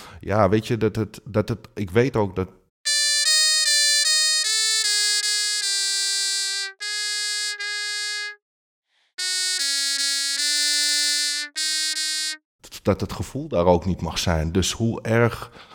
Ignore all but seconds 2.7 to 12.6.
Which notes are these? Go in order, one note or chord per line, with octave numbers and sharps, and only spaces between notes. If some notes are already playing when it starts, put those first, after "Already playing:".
D5
D#5
D5
D#5
A4
G#4
G#4
G4
G#4
G#4
F#4
C#4
C#4
D4
D#4
D#4